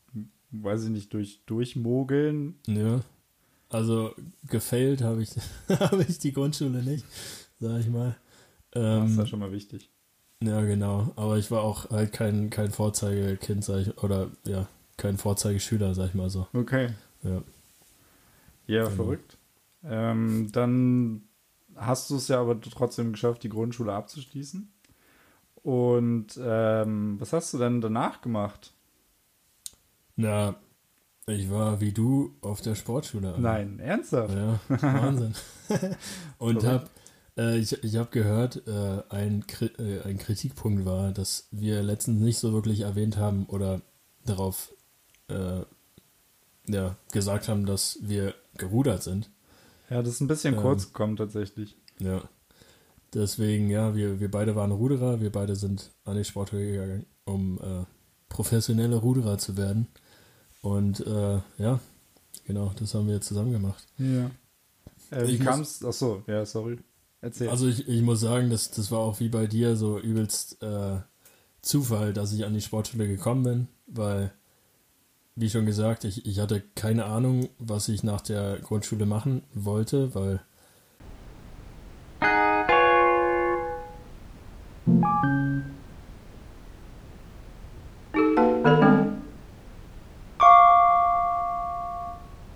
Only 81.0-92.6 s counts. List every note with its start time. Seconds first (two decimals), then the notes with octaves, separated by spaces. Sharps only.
82.22 D#4 G#4 F#5 F#6
82.69 F4 B4 C#5 G#5
84.87 C3 F3 A3 A#3
85.03 G#5 D6
85.23 C#3 C#4 G6
88.14 D#4 G4 A4
88.37 A#3 F#4 B4 F#5 A5
88.64 D#3 B3 A4 D5 B5
88.82 G3 G#3 C4 D4 A4 G5
90.40 F5 C#6 D6